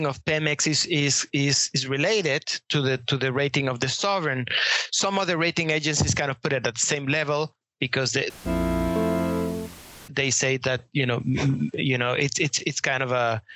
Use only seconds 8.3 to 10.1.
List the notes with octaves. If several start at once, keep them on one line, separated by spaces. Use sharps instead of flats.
A#1 F2 F3 E4
A3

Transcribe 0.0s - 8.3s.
of Pemex is, is, is, is related to the, to the rating of the sovereign. Some of the rating agencies kind of put it at the same level because they,